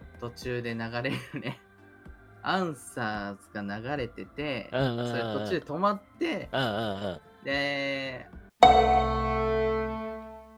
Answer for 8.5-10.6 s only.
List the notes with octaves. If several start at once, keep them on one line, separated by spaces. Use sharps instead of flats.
C2 C3 A3 F#5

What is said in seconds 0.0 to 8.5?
途中で流れるね、アンサーズが流れてて、うんうんうんそれ途中で止まって、うんうんうん。で、